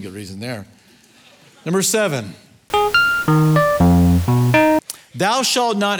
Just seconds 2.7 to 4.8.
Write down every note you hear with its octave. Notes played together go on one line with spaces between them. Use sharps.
G#4
F6
D#3
D5
F2
B2
D#4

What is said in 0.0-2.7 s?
good reason there. Number seven,